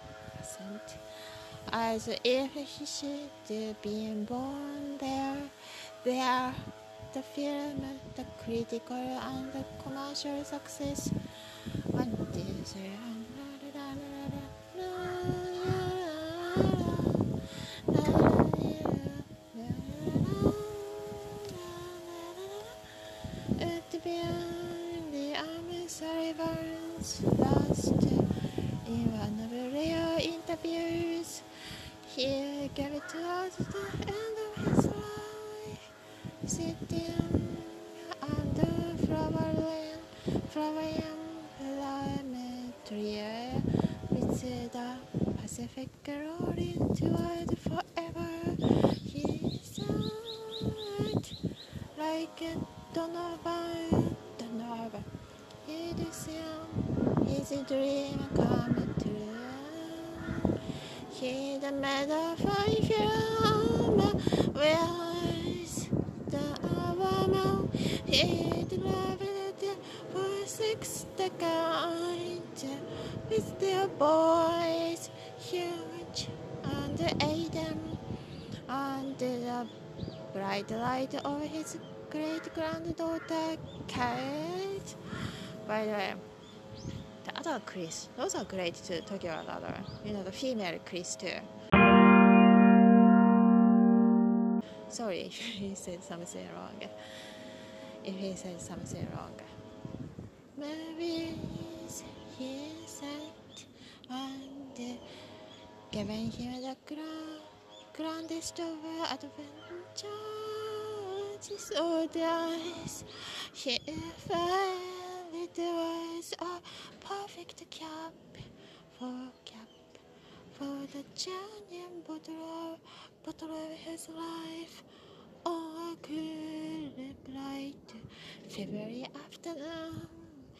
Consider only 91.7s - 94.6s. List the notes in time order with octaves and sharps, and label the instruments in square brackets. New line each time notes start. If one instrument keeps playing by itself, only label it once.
[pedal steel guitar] G3 A#3 F4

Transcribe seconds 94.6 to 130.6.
Sorry if he said something wrong. If he said something wrong. Maybe he said and giving him the crown grandest of adventures or dies. He fell it was a perfect cap for cap for the genuine bottle of, bottle of his life. On a cool bright February afternoon.